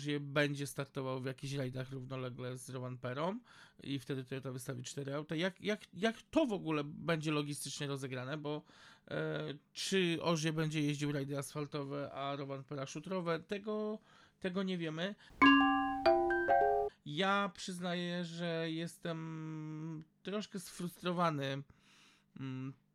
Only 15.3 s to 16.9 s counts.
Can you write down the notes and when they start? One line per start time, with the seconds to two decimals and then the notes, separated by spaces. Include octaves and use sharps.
15.42 C#4 C6 D6 G#6 F7
15.60 G5
16.06 F4 E5 G5
16.30 G6
16.48 C#5 F5 G5
16.61 G#4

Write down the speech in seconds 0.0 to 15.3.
będzie startował w jakichś rajdach równolegle z Rowan Perą i wtedy Toyota wystawi cztery auta? Jak, jak, jak to w ogóle będzie logistycznie rozegrane? Bo e, czy Ożie będzie jeździł rajdy asfaltowe, a Rowan Pera szutrowe? Tego, tego nie wiemy.